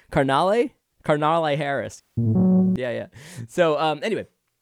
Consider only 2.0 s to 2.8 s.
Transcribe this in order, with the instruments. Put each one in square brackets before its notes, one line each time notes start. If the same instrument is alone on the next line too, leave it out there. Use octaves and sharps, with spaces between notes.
[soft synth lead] A#2
A2
F#3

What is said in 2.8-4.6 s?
Yeah, yeah. So um, anyway,